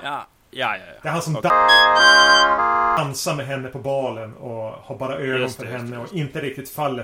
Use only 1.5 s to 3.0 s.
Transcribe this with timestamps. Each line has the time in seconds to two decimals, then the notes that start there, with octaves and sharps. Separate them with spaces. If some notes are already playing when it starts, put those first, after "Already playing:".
Already playing: A#3 D#4 G#4 C5 D#5
1.69 G#6
1.98 G#3 C#4 F4 G6
2.57 A#3 F4 G#4